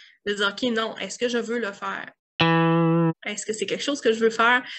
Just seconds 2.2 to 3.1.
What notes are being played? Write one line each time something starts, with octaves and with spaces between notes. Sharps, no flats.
E3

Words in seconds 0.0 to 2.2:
de dire, OK, non, est-ce que je veux le faire?